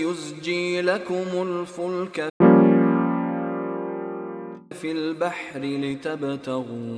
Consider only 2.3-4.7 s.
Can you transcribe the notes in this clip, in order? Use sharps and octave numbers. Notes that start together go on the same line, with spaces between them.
F3 G3 A#3 C#4